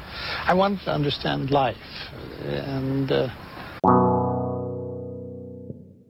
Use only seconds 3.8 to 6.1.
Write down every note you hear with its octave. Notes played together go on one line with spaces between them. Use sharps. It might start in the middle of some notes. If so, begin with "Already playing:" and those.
F#2 B2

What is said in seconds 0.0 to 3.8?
I wanted to understand life, and uh,